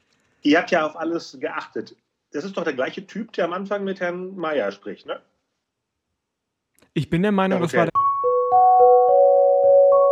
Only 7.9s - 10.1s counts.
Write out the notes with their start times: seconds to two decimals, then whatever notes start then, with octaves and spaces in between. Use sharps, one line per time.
7.95 C#6
8.24 B4
8.52 F#5
8.79 B4
9.08 C#5
9.36 C#5
9.64 C#5
9.92 C#6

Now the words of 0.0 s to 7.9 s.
ihr habt ja auf alles geachtet. Das ist doch der gleiche Typ, der am Anfang mit Herrn Meier spricht, ne? Ich bin der Meinung, Ja, das war okay.